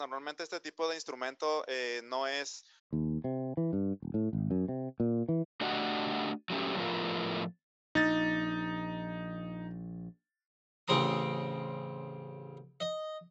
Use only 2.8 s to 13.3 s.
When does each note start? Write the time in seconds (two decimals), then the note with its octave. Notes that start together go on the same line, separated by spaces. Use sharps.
2.93 D#2
3.24 C3
3.57 E3
3.73 G2
4.02 D#1
4.14 A2
4.33 G#1
4.51 F#2
4.69 C3
5.00 A#2
5.29 E3
5.61 A3 D4 F#4 G4 D#5 F#5
6.50 F#3 A3 C#4 G4
6.77 A2 F3 A3 B3 F4 A#4
7.95 A#1 D#4 A6
10.88 A1 C#3 C4 A#5 D#6
12.80 D#5